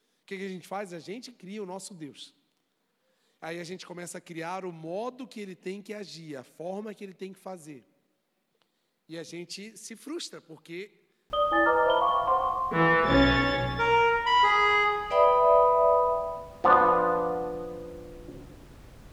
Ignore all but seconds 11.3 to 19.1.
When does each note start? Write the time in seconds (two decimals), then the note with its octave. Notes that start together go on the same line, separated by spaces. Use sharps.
11.33 D5 D#6 G7
11.51 E4 D5 G#5 D#6 A6
11.66 B4 D#5 A#5 D6 F6
11.86 C5 E5 A5 B5 G7
12.01 F5 G5 C#6 D6
12.27 C5 F5 F#5 C6 D6
12.71 E3
13.05 B1 C#4 A6
13.78 A#4
14.26 B5
14.43 G#4
15.10 B4 D5 E5 G5 B5 D#6
16.64 F3 B3 D4 F4